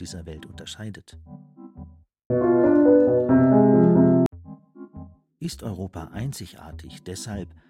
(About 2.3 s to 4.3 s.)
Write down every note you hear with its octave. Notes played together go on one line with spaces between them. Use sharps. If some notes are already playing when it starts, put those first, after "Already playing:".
Already playing: B2
F4
D4
B3
B2
C3
G#3
F3
C3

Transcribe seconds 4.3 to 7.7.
Ist Europa einzigartig deshalb,